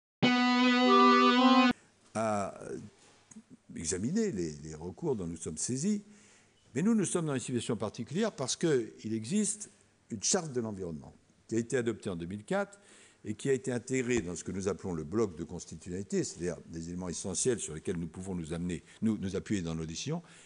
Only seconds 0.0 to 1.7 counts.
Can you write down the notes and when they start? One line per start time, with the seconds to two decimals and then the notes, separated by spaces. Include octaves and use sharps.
0.24 B3
0.85 G4
1.37 C4